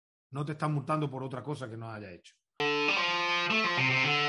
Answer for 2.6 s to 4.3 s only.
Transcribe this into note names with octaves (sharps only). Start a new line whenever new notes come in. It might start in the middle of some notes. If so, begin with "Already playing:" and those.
Already playing: D3
G3
F3
A3
F3
C3
C3
D3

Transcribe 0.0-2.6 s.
No te están multando por otra cosa que no haya hecho.